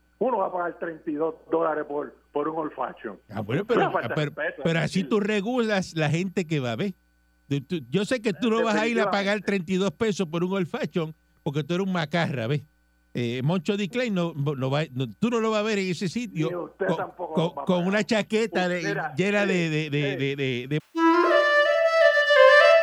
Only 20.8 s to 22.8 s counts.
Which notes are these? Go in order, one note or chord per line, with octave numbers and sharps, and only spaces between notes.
E4
F4
E5
D5
E5
E5
D5
D5
D5
C5
D5
E5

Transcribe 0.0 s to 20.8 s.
Uno va a pagar 32 dólares por, por un olfaction. Ah, bueno, pero, así tú regulas la gente que va a ver. Yo sé que tú no vas a ir a pagar 32 pesos por un old fashion porque tú eres un macarra, ¿ves? Eh, Moncho D. Klein no, no va, no- tú no lo vas a ver en ese sitio con, una chaqueta de- Mira, llena de, sí, de, de, sí.